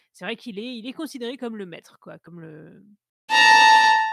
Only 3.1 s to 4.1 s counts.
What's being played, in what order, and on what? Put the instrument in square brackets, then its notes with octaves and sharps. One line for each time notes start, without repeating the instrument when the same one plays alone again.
[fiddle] A5 A#5